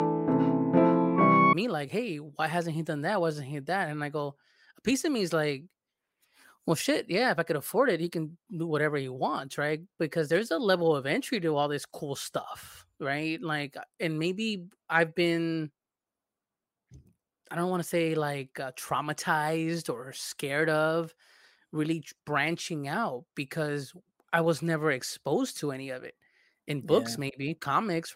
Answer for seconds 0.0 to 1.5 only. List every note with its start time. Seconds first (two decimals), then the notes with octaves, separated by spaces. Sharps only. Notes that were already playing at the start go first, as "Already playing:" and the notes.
Already playing: E3 A3 D4
0.28 C3 E3 A3 C#4
0.73 F3 A3 C4 E4
1.18 C3 E3 G3 C#6